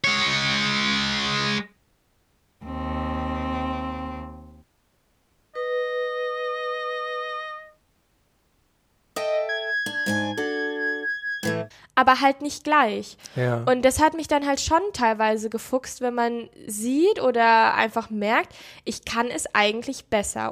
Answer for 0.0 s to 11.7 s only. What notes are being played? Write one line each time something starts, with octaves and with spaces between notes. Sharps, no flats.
G#3 C#5
D#2 C4
B4 D#5
A4 D#5 E5 G5
G#6
D4
G#2 D4 G#5
D4 F#4 A4
A2 E3 A3